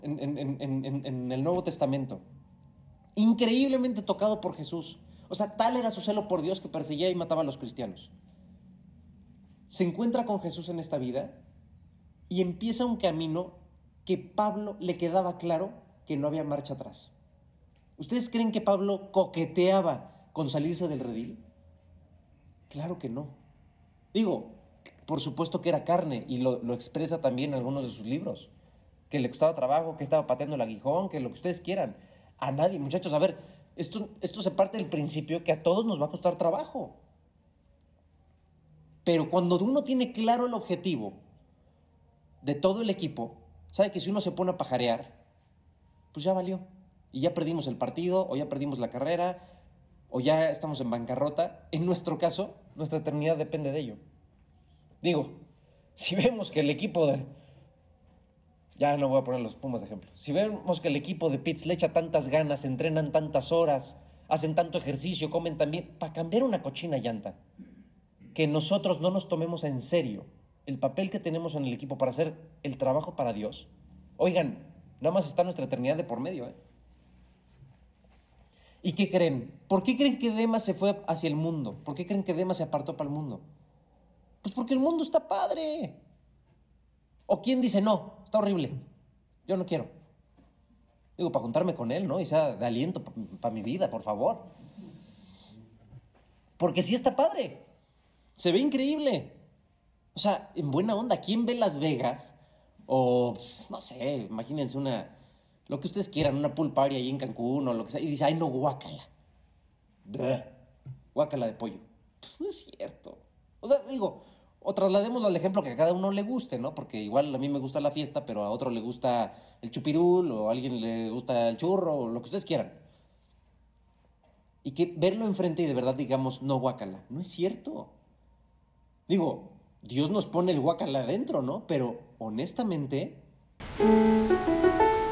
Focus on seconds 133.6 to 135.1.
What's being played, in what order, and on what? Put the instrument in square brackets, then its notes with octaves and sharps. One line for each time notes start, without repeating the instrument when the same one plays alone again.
[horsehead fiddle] A3 [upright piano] G#4
[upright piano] F#4
E4
F#4
A4